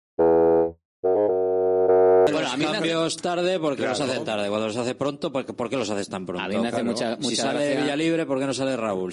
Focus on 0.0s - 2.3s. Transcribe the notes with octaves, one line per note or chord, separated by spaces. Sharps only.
E2
F#2
G#2
F#2
F#2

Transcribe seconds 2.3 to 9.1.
haces Bueno, los a mí me hace- cambios tarde, ¿por qué los Claro. haces tarde? Cuando los hace pronto, ¿por qué, por qué los haces tan pronto? A mí me hace mucha- si mucha sale gracia- Villalibre, ¿por qué no sale Raúl?